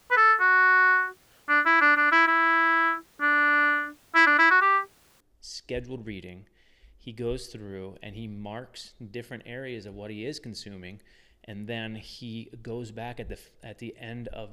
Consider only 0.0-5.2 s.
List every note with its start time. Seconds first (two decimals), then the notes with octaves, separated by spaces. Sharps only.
0.11 B4
0.17 A4
0.40 F#4
1.49 D4
1.66 E4
1.81 D4
1.96 D4
2.12 E4
2.27 E4
3.21 D4
4.15 E4
4.27 D4
4.39 E4
4.51 F#4
4.61 G4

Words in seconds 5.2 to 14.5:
scheduled reading. He goes through and he marks different areas of what he is consuming, and then he goes back at the at the end of